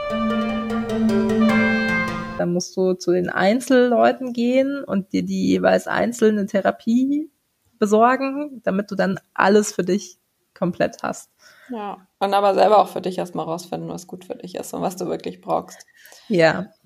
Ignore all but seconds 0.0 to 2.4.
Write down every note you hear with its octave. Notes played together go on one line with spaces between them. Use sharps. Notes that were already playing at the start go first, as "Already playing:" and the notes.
Already playing: D5
A3
A#3
A#3
C4
A#3
A3
G3
A3
D5
G3 C5
F3
F3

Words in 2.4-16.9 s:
Dann musst du zu den Einzelleuten gehen und dir die jeweils einzelne Therapie besorgen, damit du dann alles für dich komplett hast. Ja, und aber selber auch für dich erstmal rausfinden, was gut für dich ist und was du wirklich brauchst. Ja,